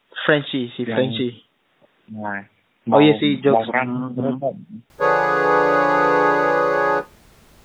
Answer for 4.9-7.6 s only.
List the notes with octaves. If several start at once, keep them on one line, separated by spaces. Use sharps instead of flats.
D3 F3 D4 G#4 B4 C#5